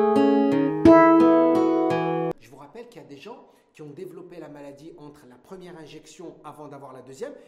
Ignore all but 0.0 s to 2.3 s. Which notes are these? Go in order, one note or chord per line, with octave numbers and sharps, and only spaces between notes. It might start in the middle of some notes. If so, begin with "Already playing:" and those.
Already playing: A3 G#4
C#4
D#3
E4 A4
B3
F#4
E3